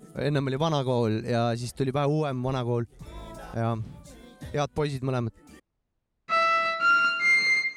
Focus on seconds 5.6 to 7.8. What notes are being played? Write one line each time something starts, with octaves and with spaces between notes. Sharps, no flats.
E5
F6
C7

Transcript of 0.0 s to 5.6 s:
ennem oli vanakool ja siis tuli vähe uuem vanakool ja head poisid mõlemad.